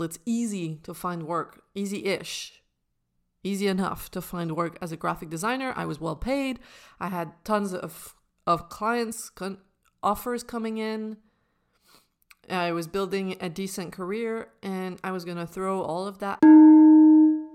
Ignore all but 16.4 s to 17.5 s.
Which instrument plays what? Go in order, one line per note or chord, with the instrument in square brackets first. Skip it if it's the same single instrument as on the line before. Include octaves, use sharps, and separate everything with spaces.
[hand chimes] D#4